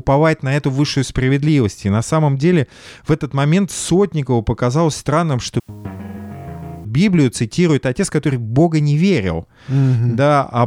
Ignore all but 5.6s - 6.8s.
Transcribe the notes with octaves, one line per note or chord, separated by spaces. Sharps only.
G#2
F#2
G#3
F#2
C#3
E2
C#3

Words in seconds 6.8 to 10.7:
Библию цитирует отец, который Бога не верил. Mm-hmm. Да, о